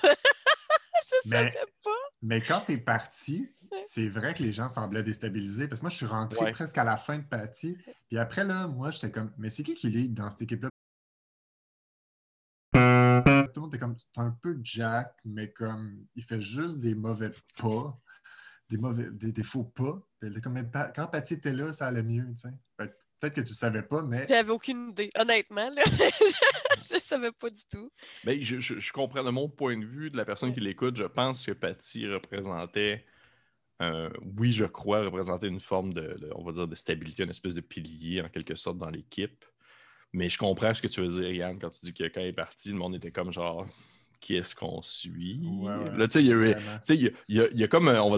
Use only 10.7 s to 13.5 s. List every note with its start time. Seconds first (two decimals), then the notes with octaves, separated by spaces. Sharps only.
12.74 B2
13.26 C#3